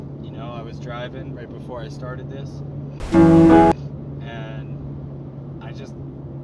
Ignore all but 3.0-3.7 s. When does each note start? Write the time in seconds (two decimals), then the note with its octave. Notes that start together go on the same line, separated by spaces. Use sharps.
3.14 F#2 E3
3.49 E3 B3 E4 G#4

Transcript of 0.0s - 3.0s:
you know, I was driving right before I started this,